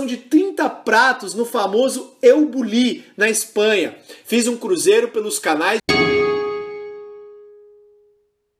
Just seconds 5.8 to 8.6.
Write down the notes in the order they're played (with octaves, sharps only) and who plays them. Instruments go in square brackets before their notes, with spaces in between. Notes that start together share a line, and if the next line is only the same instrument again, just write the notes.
[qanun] G#4 C#6